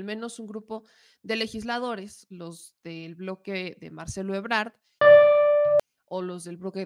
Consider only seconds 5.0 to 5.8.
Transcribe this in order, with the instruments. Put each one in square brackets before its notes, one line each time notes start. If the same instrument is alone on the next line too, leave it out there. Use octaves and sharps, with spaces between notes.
[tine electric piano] D5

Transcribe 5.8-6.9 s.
o los del bloque